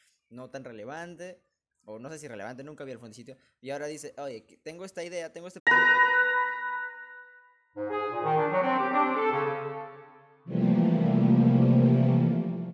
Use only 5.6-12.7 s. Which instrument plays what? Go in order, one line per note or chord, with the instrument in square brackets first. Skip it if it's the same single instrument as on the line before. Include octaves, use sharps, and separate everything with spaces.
[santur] B4 A#5
[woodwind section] G#2
G#4
A#2
D#3
D4
F#3
C4
G4
D4
C4
A4
C#3
[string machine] C3 E3 F3 G3 A3 A#3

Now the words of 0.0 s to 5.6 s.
no tan relevante, o no sé si relevante, nunca vi el sitio y ahora dice, oye, tengo esta idea, tengo este